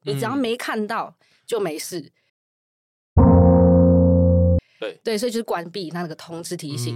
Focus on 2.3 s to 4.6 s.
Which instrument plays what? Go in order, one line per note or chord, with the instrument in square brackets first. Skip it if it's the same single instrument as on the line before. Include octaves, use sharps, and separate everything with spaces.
[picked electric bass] F2 A#3 C4